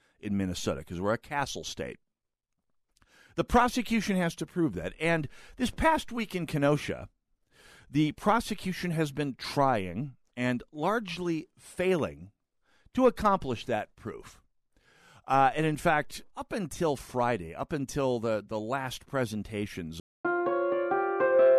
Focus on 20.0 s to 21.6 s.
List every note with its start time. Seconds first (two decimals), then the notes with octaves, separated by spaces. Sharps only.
20.25 F4
20.46 C#5
20.72 D5
20.91 G4
21.20 C5
21.39 E5